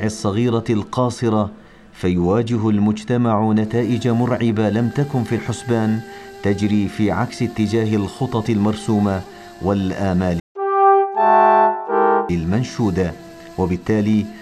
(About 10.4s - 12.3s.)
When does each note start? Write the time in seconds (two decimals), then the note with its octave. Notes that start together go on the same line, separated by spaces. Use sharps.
10.58 G4
11.17 G#3 F#4 G#4 E5 G5 A5
11.88 G#3 D#4 E4 G4 A4 A#4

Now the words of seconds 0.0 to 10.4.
الصغيرة القاصرة فيواجه المجتمع نتائج مرعبة لم تكن في الحسبان تجري في عكس اتجاه الخطط المرسومة والآمال